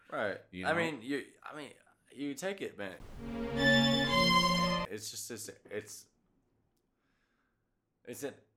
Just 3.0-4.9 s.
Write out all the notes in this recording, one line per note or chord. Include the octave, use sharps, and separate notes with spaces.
C#3 A#3
C#4 A6
F3 C#5 C6
D5 D#5 A5